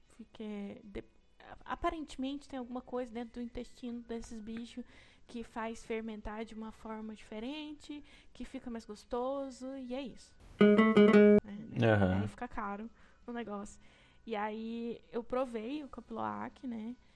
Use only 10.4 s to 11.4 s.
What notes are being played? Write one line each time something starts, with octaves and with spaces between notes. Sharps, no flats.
G#3
A3
G#3
A3
G#3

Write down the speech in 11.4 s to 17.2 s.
Né? Aham. Aí fica caro o negócio. E aí eu provei o Copiloac, né?